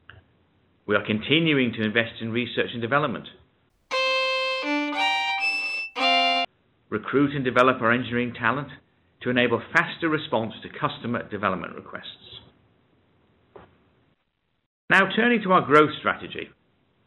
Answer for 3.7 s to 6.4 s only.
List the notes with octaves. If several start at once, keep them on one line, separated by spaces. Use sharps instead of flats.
C5
D4
G5 A#5
E7
C4 F5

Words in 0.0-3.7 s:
We are continuing to invest in research and development,